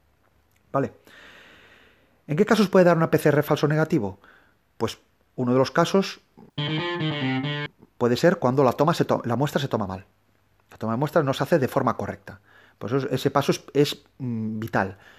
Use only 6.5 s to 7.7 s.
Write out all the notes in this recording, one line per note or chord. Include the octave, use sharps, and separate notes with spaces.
D3
D#3
F3
D#3
D3
C3
D3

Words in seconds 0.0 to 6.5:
¿Vale? ¿En qué casos puede dar una PCR falso negativo? Pues uno de los casos